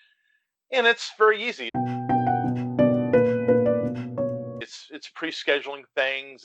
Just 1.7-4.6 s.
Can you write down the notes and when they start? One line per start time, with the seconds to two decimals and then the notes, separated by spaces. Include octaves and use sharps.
1.74 B2 G5
2.09 B2 G5
2.27 F#5
2.44 B2
2.79 B2 D5
3.13 A#2 B4
3.48 A#2 B4
3.66 D5
3.83 B2
4.18 B2 C#5